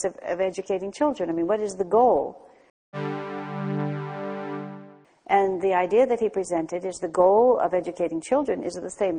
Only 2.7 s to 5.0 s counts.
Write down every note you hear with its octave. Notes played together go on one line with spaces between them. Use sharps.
D3 G3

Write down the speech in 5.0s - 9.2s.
And the idea that he presented is the goal of educating children is the same